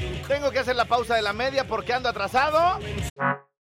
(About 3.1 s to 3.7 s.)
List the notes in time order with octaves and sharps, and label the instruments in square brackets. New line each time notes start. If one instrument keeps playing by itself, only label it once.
[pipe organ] C#3 F#3 B3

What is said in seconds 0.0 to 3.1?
tengo que hacer la pausa de la media porque ando atrasado.